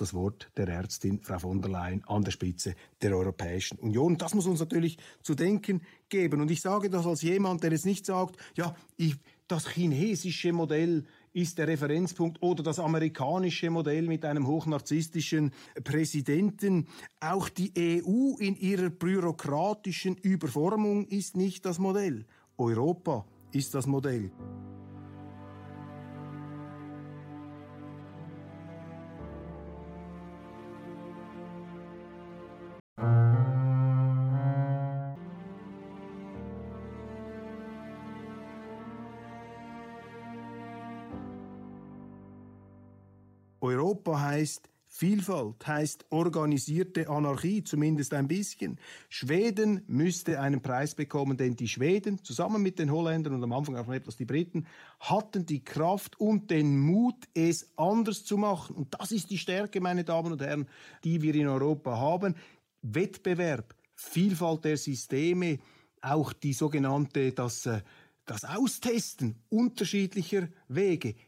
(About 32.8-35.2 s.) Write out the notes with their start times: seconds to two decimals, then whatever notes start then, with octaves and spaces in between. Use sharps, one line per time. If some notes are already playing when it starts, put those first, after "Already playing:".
32.98 A#2
33.31 C3
34.30 C#3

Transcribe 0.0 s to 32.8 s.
das Wort der Ärztin Frau von der Leyen an der Spitze der Europäischen Union. Das muss uns natürlich zu denken geben. Und ich sage das als jemand, der jetzt nicht sagt, ja, ich, das chinesische Modell ist der Referenzpunkt oder das amerikanische Modell mit einem hochnarzisstischen Präsidenten. Auch die EU in ihrer bürokratischen Überformung ist nicht das Modell. Europa ist das Modell.